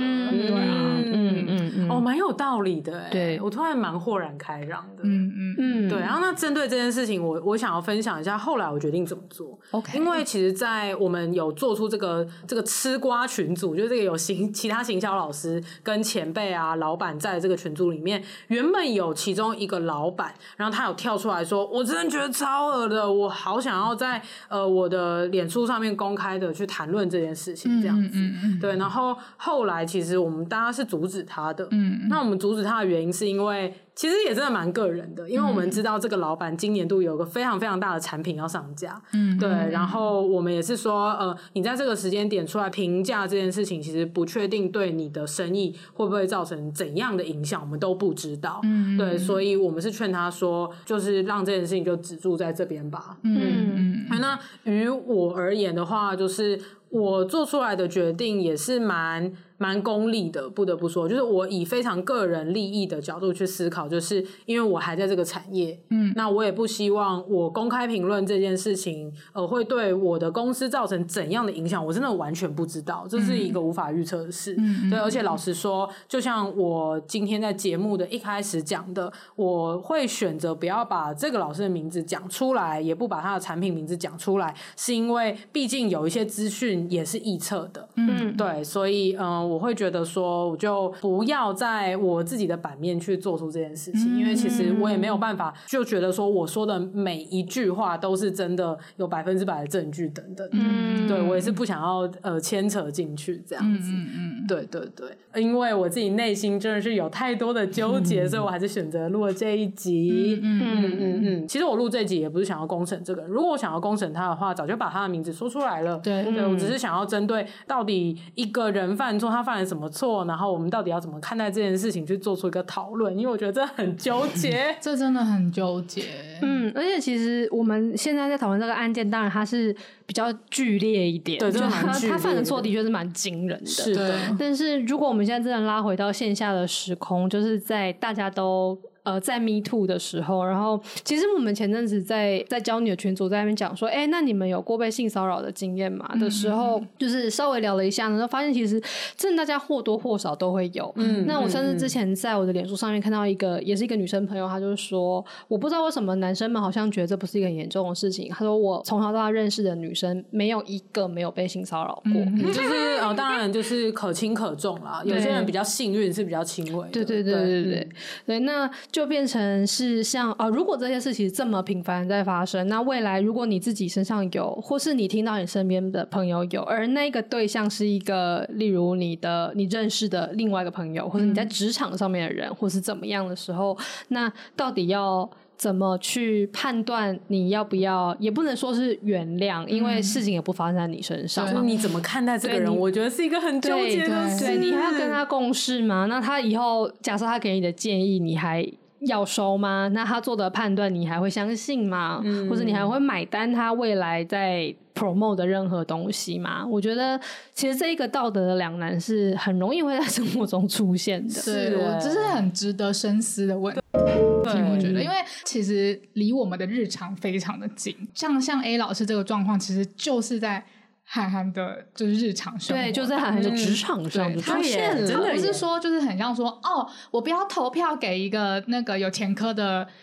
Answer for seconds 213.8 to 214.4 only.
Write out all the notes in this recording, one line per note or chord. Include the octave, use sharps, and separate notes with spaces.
D#2 D3 F3 A3 C5 D#5
A4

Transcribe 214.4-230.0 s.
我觉得，因为 其实离我们的日常非常的近，像像 A 老师这个状况，其实就是在。韩寒的就是日常生活，对，就在韩寒的职场上出现了。他不是说，就是很像说，哦，我不要投票给一个那个有前科的、